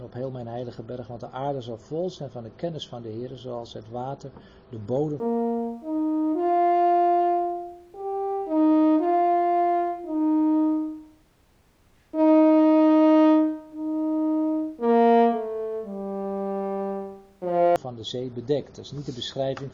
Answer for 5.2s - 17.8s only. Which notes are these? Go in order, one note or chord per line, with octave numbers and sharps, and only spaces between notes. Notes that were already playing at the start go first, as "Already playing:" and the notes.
Already playing: A#3
D#4
F4
G4
D#4
F4
D#4
D#4
D#4
A#3
A3
G3
F3